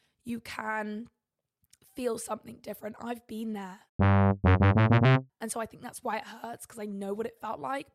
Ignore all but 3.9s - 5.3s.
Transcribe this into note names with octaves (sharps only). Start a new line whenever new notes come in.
G2
F#2
G2
A2
A#2
A#2
C3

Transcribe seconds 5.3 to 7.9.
And so I think that's why it hurts because I know what it felt like.